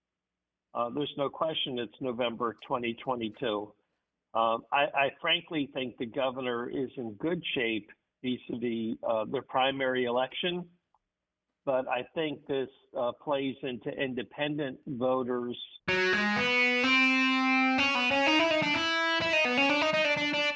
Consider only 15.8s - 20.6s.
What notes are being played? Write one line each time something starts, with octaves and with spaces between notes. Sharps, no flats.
F#3
G#3
B3
C4
C#4
B3
C#4
D#4
E4
D#4
D4
E4
E4
D#4
B3
C#4
D4
D#4
D#4
D4
D4
D4